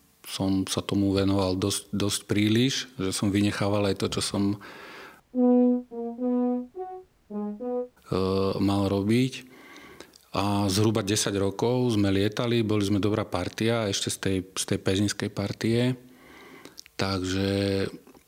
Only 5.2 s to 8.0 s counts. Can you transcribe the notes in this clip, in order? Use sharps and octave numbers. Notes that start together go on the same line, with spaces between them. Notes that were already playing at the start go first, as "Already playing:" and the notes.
B3
A#3
B3
F#4
G#3
B3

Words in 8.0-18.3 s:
mal robiť. A zhruba 10 rokov sme lietali, boli sme dobrá partia, ešte z tej, z tej pezinskej partie. Takže